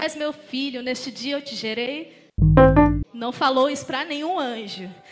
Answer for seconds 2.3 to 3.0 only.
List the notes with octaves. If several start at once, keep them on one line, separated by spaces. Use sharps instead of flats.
A1 G2 D#3
C4
D4